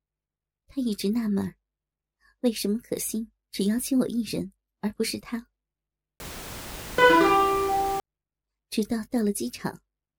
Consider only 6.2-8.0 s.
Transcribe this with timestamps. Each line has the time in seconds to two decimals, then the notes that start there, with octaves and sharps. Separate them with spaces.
6.98 B4
7.09 E4
7.21 G4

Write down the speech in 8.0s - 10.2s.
直到到了机场，